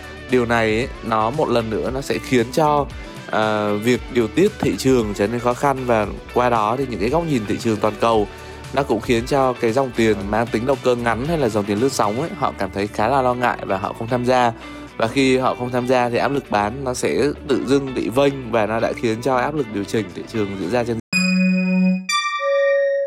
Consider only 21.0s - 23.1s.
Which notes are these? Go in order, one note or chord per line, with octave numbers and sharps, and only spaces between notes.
F#3 D#7
D6 A#6
C#5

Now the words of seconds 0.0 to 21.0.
điều này ấy, nó một lần nữa nó sẽ khiến cho à, việc điều tiết thị trường trở nên khó khăn và qua đó thì những cái góc nhìn thị trường toàn cầu nó cũng khiến cho cái dòng tiền mang tính đầu cơ ngắn hay là dòng tiền lướt sóng ấy họ cảm thấy khá là lo ngại và họ không tham gia. Và khi họ không tham gia thì áp lực bán nó sẽ tự dưng bị vênh và nó đã khiến cho áp lực điều chỉnh thị trường diễn ra trên